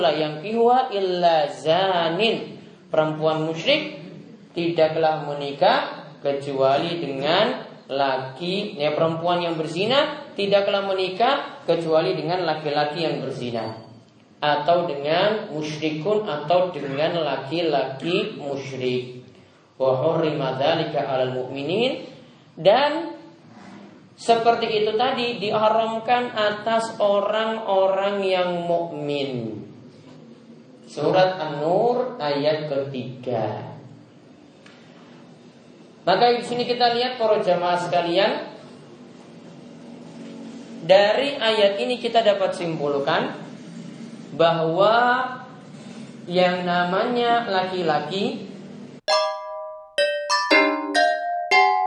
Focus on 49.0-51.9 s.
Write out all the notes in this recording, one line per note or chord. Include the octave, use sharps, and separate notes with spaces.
D#5 G5 B5 D6
D5 A#6
B5 D6 A6
D4 D#4 G4 C#5 D#5 A#5
D#5 F5 G6 A#6
G4 F#5 G#5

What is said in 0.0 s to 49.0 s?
la yankihuha illa zanin. Perempuan musyrik tidaklah menikah kecuali dengan laki ya perempuan yang berzina tidaklah menikah kecuali dengan laki-laki yang berzina atau dengan musyrikun atau dengan laki-laki musyrik. Wa dzalika 'alal mu'minin dan seperti itu tadi diharamkan atas orang-orang yang mukmin. Surat An-Nur ayat ketiga. Maka di sini kita lihat para jamaah sekalian dari ayat ini kita dapat simpulkan bahwa yang namanya laki-laki